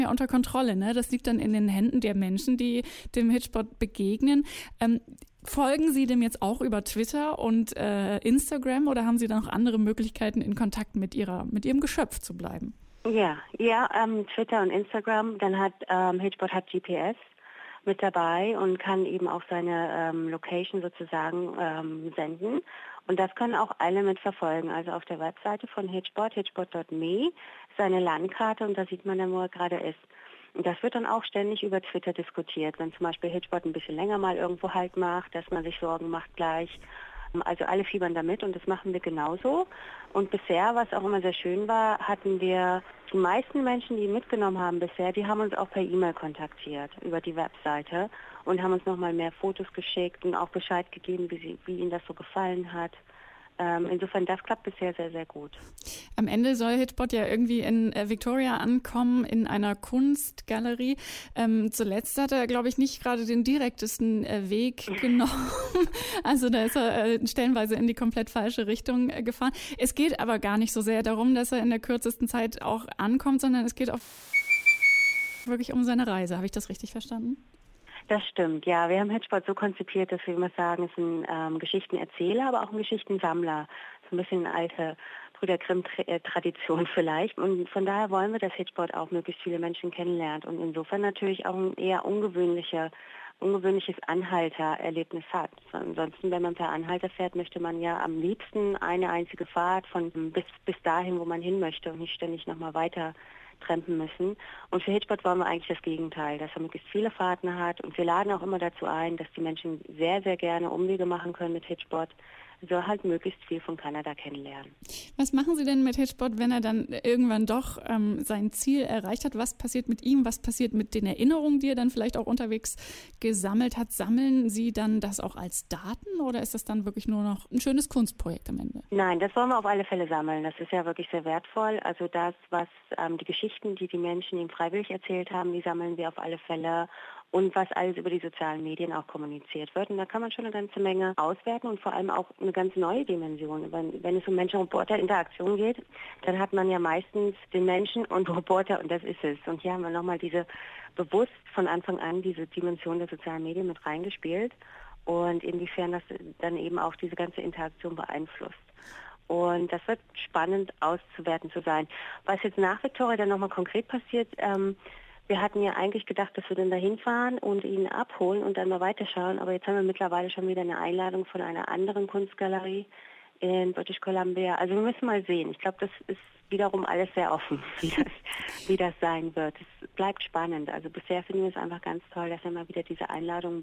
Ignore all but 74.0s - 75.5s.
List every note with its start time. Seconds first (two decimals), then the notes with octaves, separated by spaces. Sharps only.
74.34 C#7
74.50 D7
74.66 D7
74.82 C#7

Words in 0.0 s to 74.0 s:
mehr unter Kontrolle. Ne? Das liegt dann in den Händen der Menschen, die dem Hitchbot begegnen. Ähm, folgen Sie dem jetzt auch über Twitter und äh, Instagram oder haben Sie da noch andere Möglichkeiten, in Kontakt mit Ihrer, mit Ihrem Geschöpf zu bleiben? Ja, ja, ähm, Twitter und Instagram. Dann hat ähm, Hitchbot hat GPS mit dabei und kann eben auch seine ähm, Location sozusagen ähm, senden. Und das können auch alle mitverfolgen. Also auf der Webseite von Hitchbot, hitchbot.me, ist eine Landkarte und da sieht man dann, wo er gerade ist. Das wird dann auch ständig über Twitter diskutiert. Wenn zum Beispiel Hitchbot ein bisschen länger mal irgendwo Halt macht, dass man sich Sorgen macht gleich also alle fiebern damit und das machen wir genauso. Und bisher, was auch immer sehr schön war, hatten wir die meisten Menschen, die mitgenommen haben bisher, die haben uns auch per E-Mail kontaktiert über die Webseite und haben uns nochmal mehr Fotos geschickt und auch Bescheid gegeben, wie, sie, wie ihnen das so gefallen hat. Ähm, insofern, das klappt bisher sehr, sehr gut. Am Ende soll Hitbot ja irgendwie in äh, Victoria ankommen, in einer Kunstgalerie. Ähm, zuletzt hat er, glaube ich, nicht gerade den direktesten äh, Weg genommen. also da ist er äh, stellenweise in die komplett falsche Richtung äh, gefahren. Es geht aber gar nicht so sehr darum, dass er in der kürzesten Zeit auch ankommt, sondern es geht auch